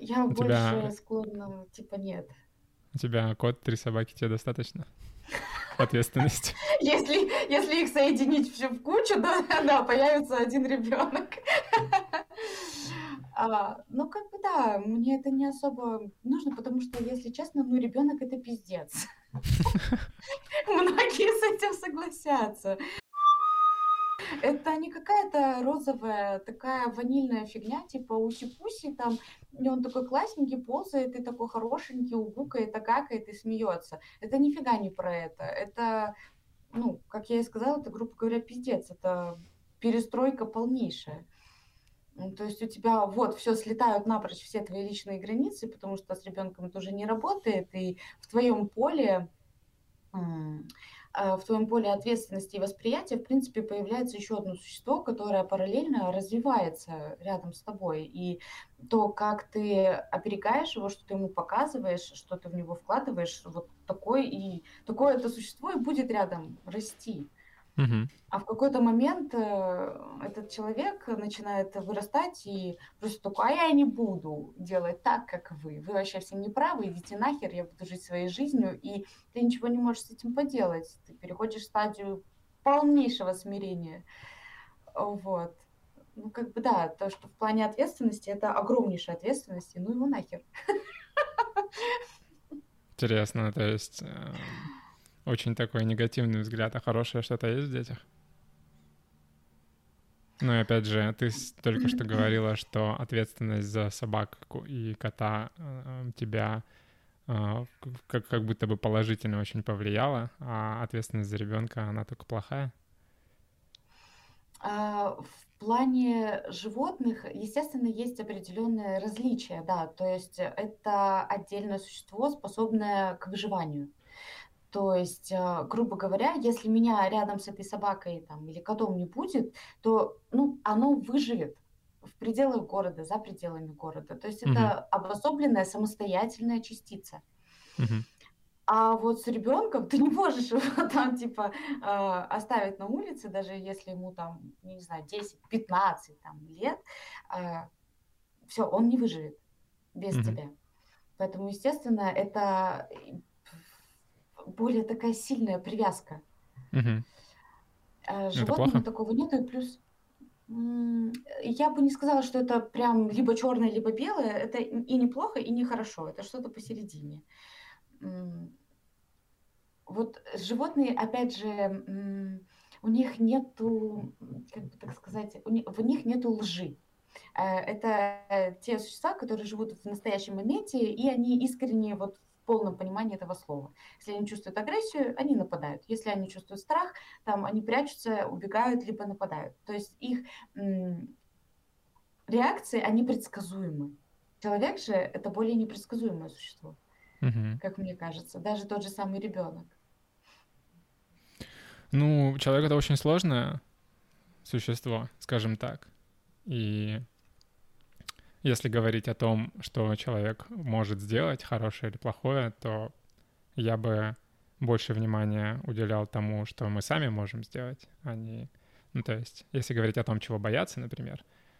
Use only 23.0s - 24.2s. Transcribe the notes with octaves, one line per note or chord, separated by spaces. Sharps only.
D6
D#6